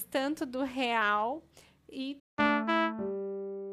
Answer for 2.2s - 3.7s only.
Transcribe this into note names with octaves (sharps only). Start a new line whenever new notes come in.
A3 D4
E4
G3